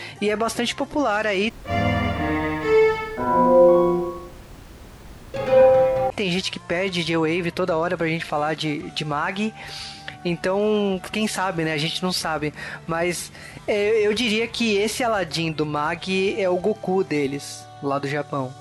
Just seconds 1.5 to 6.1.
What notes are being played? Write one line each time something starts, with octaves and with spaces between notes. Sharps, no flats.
E2 G#2 D5 F5
D#3
A4
B2 B5
F3
C#6
G#4 C#5
C4 B4
G2
E3
G3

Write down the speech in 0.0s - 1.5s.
e é bastante popular aí.